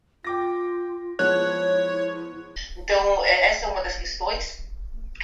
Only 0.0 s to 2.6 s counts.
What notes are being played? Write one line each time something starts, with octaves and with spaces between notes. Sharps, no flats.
F4 G5 D6 A#6
F3 G#3 B3 E4 C#5 F#6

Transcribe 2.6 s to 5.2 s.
Então, é, essa é uma das questões